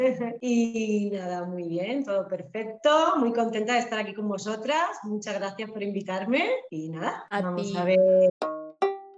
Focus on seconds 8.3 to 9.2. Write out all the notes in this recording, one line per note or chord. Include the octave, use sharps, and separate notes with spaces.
D#3
G4